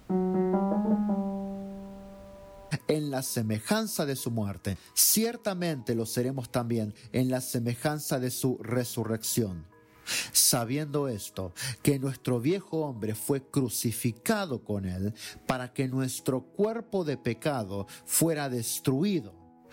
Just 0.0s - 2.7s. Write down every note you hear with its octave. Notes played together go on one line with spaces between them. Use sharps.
F#3
F#3
G3
G#3
A3
G#3
G3